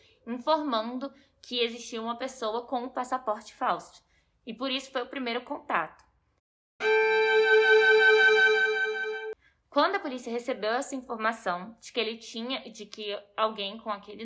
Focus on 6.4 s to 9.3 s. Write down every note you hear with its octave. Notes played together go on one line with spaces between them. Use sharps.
A4 G5